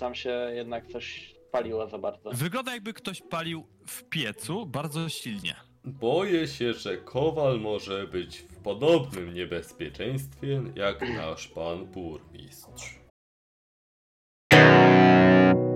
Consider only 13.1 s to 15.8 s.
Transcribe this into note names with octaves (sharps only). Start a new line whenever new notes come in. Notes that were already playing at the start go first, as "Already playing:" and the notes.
F#2 B2 D#3 F#3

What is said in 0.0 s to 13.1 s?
tam się jednak coś paliło za bardzo? Wygląda jakby ktoś palił w piecu bardzo silnie. Boję się, że kowal może być w podobnym niebezpieczeństwie jak nasz pan burmistrz.